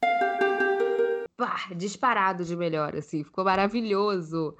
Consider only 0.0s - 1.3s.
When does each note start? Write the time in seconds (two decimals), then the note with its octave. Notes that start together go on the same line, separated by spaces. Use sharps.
0.03 F5
0.21 G4
0.41 G4
0.60 G4
0.80 A#4
0.98 A#4